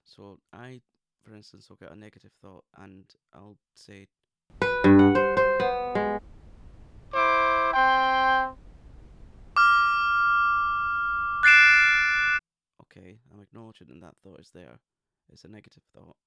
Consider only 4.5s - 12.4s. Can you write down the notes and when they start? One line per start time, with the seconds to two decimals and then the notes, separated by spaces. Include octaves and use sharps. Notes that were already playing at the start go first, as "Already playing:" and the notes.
4.62 B4
4.84 G2
4.99 F#5
5.15 C5
5.37 C5
5.60 B3
5.95 G#3
7.14 E4 C5 D6
7.74 C4 G5 C6
9.56 D6 F6
11.43 F#6 A6 C7 D7 E7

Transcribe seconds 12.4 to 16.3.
okay, I'm acknowledging that thought is there. It's a negative thought.